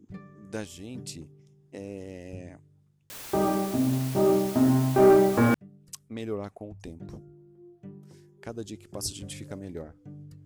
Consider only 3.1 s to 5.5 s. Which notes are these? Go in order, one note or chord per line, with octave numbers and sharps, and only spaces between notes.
G3 D#4 G4
C3
G3 D#4 G4
C3
G3 D#4 G4
A#2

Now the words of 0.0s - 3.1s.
da gente é